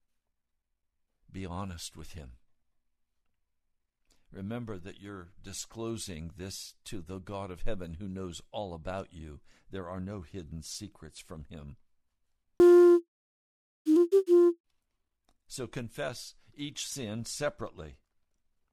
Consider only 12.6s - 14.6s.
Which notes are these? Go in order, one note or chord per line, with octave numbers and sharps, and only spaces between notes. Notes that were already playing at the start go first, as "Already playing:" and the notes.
Already playing: F4
D#4
F4
G4
F4